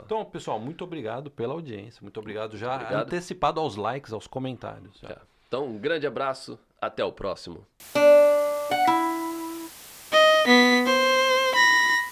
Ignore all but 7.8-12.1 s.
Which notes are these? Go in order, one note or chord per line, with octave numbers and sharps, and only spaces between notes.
D4
F#5
E4
D#5
B3 B6
C5
B5 A#6